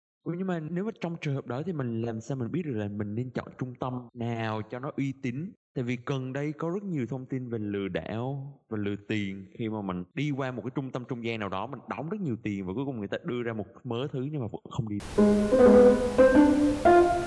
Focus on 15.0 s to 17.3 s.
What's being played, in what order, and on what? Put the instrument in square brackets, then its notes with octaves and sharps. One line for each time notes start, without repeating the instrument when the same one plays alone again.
[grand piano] G#3
C4
B3
G#3
B3
C4
D4
F4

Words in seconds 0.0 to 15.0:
Ừ, nhưng mà nếu mà trong trường hợp đó thì mình làm sao mình biết được là mình nên chọn trung tâm nào cho nó uy tín tại vì gần đây có rất nhiều thông tin về lừa đảo và lừa tiền khi mà mình đi qua một cái trung tâm trung gian nào đó mình đóng rất nhiều tiền và cuối cùng người ta đưa ra một mớ thứ nhưng mà vẫn không đi